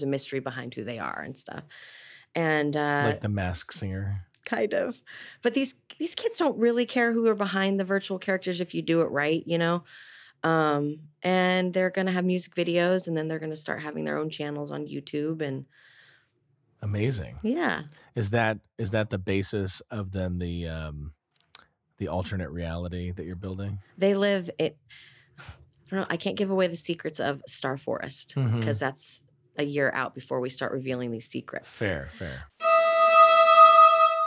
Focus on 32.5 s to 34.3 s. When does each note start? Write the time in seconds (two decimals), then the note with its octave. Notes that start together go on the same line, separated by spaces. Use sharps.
32.63 E5 D#6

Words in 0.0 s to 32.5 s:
a mystery behind who they are and stuff. And uh, like the Mask Singer. kind of, but these these kids don't really care who are behind the virtual characters if you do it right, you know. Um, and they're going to have music videos, and then they're going to start having their own channels on YouTube, and Amazing. yeah. Is that is that the basis of then the um, the alternate reality that you're building? they live it i don't know i can't give away the secrets of star forest because that's a year out before we start revealing these secrets Fair, fair.